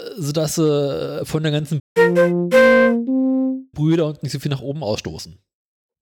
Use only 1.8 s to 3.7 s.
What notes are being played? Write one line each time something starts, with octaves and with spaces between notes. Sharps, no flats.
F3 A#4
C5
A#3 C5
C4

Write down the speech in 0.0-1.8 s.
sodass sie äh, von der ganzen